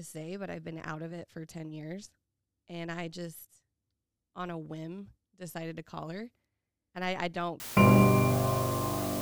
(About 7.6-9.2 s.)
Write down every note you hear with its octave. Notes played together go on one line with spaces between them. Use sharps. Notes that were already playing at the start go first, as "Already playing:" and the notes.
G1 B2 G3 C6 D7 F7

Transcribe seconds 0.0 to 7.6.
say but I've been out of it for 10 years. And I just on a whim decided to call her. And I, I don't